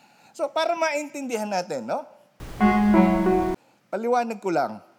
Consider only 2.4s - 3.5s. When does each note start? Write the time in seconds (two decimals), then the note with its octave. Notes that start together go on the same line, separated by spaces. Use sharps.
2.60 G#3 F#4
2.94 F#3 E4
3.26 F#4